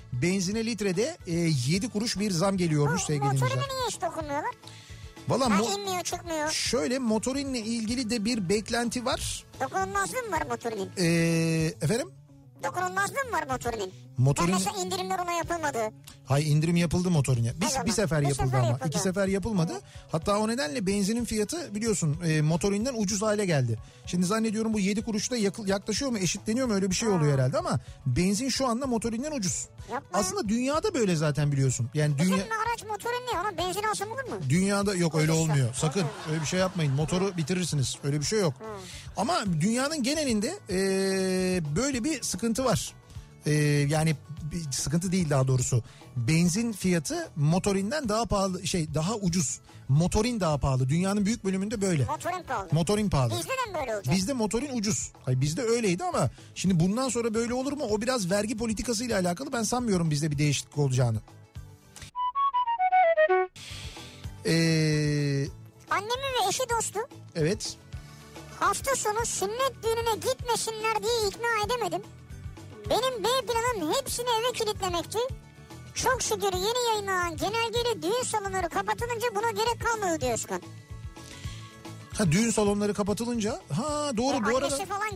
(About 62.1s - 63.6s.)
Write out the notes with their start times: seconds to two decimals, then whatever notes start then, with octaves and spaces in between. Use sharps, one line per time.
62.16 B5
62.35 C#6
62.53 B5
62.66 A#5
62.78 F#5
62.91 F#5
63.03 E5
63.16 D#5
63.29 F#4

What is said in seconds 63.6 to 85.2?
Ee, Annemi ve eşi dostu evet. Hafta sonu sünnet düğününe gitmesinler diye ikna edemedim. Benim B planım hepsini eve kilitlemekti. Çok şükür yeni yayınlanan genelgeyle düğün salonları kapatılınca buna gerek kalmadı diyor Özkan. Ha düğün salonları kapatılınca ha doğru E, bu arada falan